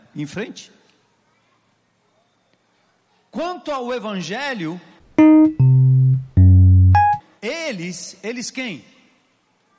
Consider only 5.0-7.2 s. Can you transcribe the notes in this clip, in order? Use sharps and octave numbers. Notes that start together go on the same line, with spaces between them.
D#4
C3
F#2
G#5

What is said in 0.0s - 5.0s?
Em frente. Quanto ao Evangelho,